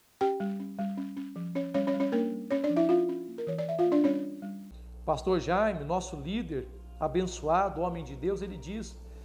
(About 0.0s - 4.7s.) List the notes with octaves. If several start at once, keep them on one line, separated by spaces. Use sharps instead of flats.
C#4 G4 G5
G3
C#4
G3
C#4
C#4
F3
C#4 C#5
G3 C#4 C#5
C#4 C#5
G3
C#4 C#5
A#3 D4 A#4
G3
C#4 C#5
D4 D5
F3
E4 E5
C#4 F4 F5
C#4
A#3
A#4
E3 C#5
D5
E3 E5
F4 F5
A#3
D4 D5
G3 C#4 C#5
C#4
G3